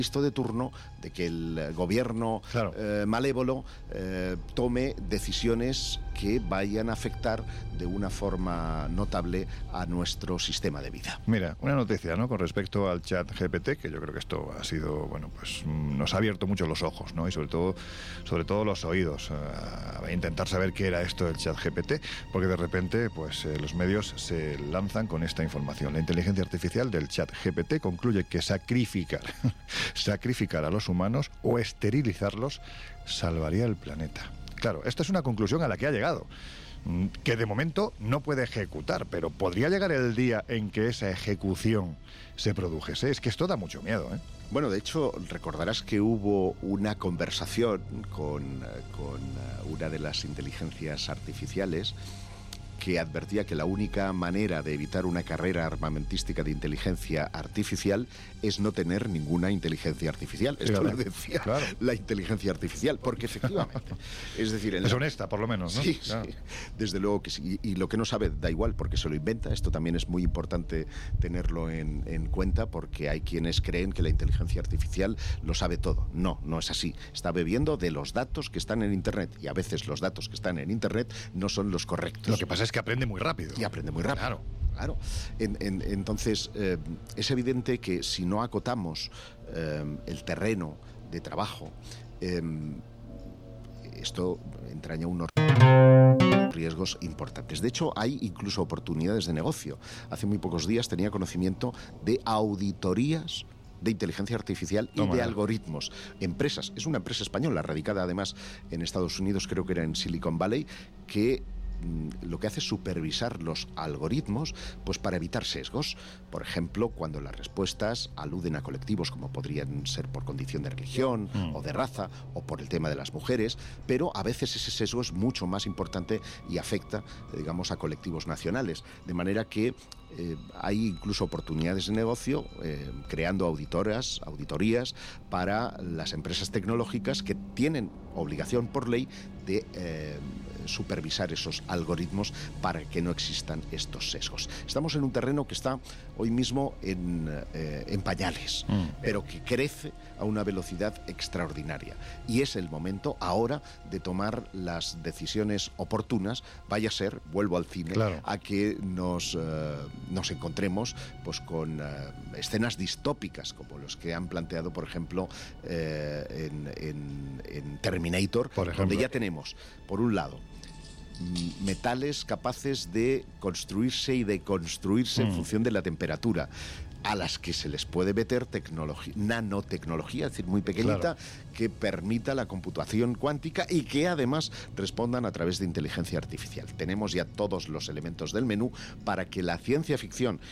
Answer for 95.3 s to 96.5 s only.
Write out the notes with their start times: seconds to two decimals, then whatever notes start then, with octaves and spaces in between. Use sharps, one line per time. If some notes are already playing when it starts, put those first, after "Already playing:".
95.37 D#3
95.48 C#3
95.56 B2
95.60 C3
96.20 F#3
96.32 G3